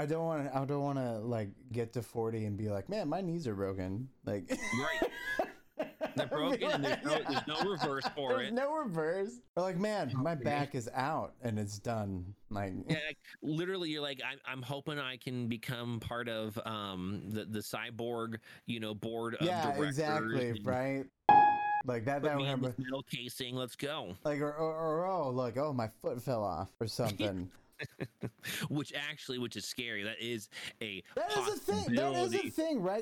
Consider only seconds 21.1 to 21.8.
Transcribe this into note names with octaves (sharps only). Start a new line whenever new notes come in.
G#5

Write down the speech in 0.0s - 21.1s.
I don't want to. I don't want to like get to forty and be like, man, my knees are broken. Like, Right. They're broken and there's no, there's no reverse for There's it. no reverse. Or like, man, my back is out and it's done. Like, Yeah, like, literally, you're like, I'm, I'm hoping I can become part of um the, the cyborg, you know, board of yeah, directors. exactly, and right?